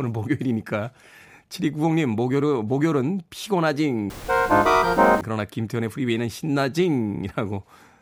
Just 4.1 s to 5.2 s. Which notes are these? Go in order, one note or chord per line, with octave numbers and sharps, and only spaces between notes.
A#4 C5 F#5
G#2 D4 D#4 F4
F#4 A#4 E5 B5 D6 D#6
F3 A#4 G6
F#3 G#3 A#3 C4 D#4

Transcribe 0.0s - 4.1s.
오늘 목요일이니까. 7290님 목요일, 목요일은 피곤하징.